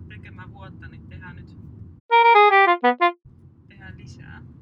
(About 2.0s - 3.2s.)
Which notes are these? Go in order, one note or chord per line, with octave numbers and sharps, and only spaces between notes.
A#4
A#4
G#4
G4
F4
B3
F4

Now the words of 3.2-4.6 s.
tehdään lisää.